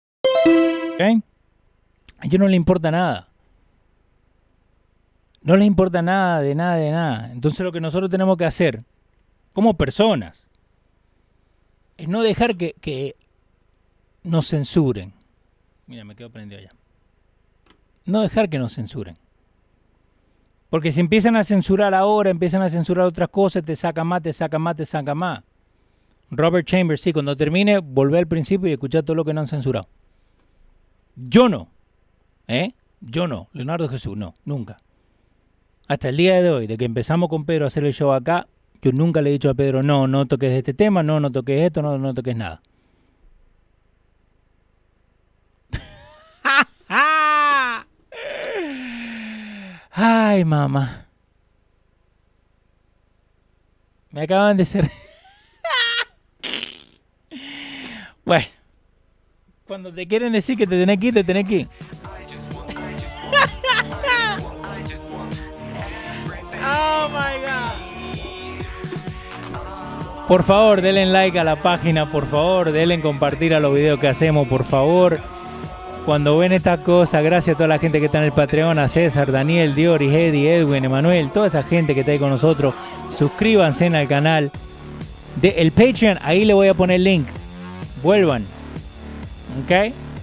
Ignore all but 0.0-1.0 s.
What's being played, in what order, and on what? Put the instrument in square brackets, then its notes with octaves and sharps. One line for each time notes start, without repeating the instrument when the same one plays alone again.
[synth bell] C5
E5
E4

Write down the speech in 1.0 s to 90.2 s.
A ellos no les importa nada. No les importa nada, de nada, de nada. Entonces lo que nosotros tenemos que hacer, como personas, es no dejar que, que nos censuren. Mira, me quedo prendido allá. No dejar que nos censuren. Porque si empiezan a censurar ahora, empiezan a censurar otras cosas, te sacan más, te sacan más, te sacan más. Robert Chambers, sí, cuando termine, volver al principio y escuchar todo lo que no han censurado. Yo no. ¿Eh? Yo no. Leonardo Jesús, no, nunca. Hasta el día de hoy, de que empezamos con Pedro a hacer el show acá, yo nunca le he dicho a Pedro, no, no toques este tema, no, no toques esto, no, no toques nada. Ay, mamá. Me acaban de ser... bueno. Cuando te quieren decir que te tenés que ir, te tenés que ir. Por favor, denle like a la página, por favor, denle compartir a los videos que hacemos, por favor. Cuando ven estas cosas, gracias a toda la gente que está en el Patreon, a César, Daniel, Diori, Eddie, Edwin, Emanuel, toda esa gente que está ahí con nosotros. Suscríbanse al canal de el Patreon, ahí le voy a poner el link. Vuelvan. ¿Ok?